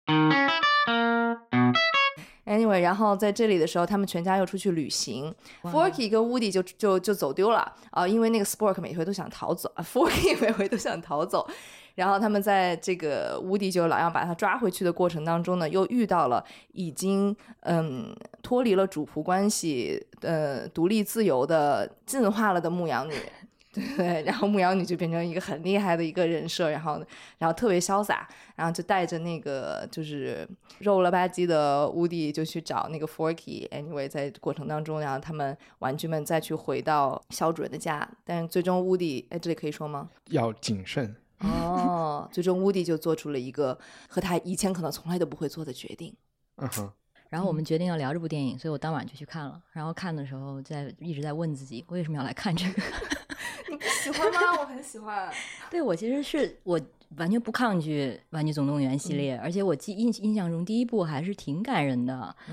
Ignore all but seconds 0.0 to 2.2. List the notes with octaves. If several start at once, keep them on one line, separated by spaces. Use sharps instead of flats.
D#3
C#4
E4
D5
A#3
B2
E5
C#5